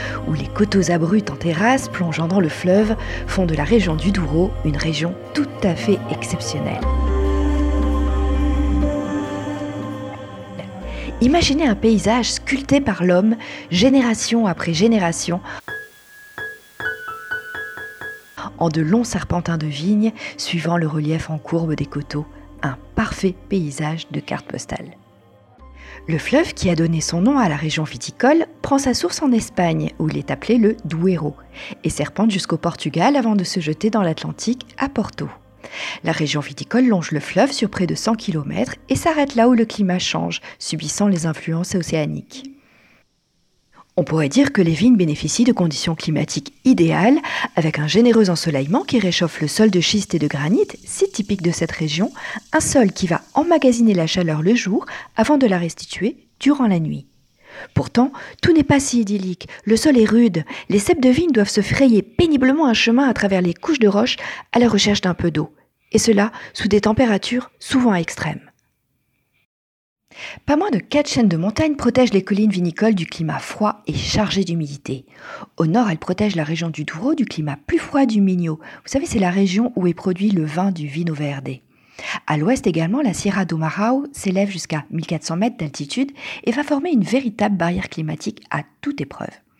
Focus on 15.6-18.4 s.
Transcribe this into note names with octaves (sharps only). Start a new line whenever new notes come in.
G#6
G#6
G#6
F#6
E6
F#6
G#6
G#6
G#6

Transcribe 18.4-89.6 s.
en de longs serpentins de vignes, suivant le relief en courbe des coteaux, un parfait paysage de carte postale. Le fleuve qui a donné son nom à la région viticole prend sa source en Espagne, où il est appelé le Duero, et serpente jusqu'au Portugal avant de se jeter dans l'Atlantique à Porto. La région viticole longe le fleuve sur près de 100 km et s'arrête là où le climat change, subissant les influences océaniques. On pourrait dire que les vignes bénéficient de conditions climatiques idéales, avec un généreux ensoleillement qui réchauffe le sol de schiste et de granit, si typique de cette région, un sol qui va emmagasiner la chaleur le jour avant de la restituer durant la nuit. Pourtant, tout n'est pas si idyllique, le sol est rude, les cèpes de vigne doivent se frayer péniblement un chemin à travers les couches de roches à la recherche d'un peu d'eau, et cela sous des températures souvent extrêmes. Pas moins de quatre chaînes de montagnes protègent les collines vinicoles du climat froid et chargé d'humidité. Au nord, elles protègent la région du Douro du climat plus froid du Minho. Vous savez, c'est la région où est produit le vin du Vino Verde. À l'ouest également, la Sierra do Marau s'élève jusqu'à 1400 mètres d'altitude et va former une véritable barrière climatique à toute épreuve.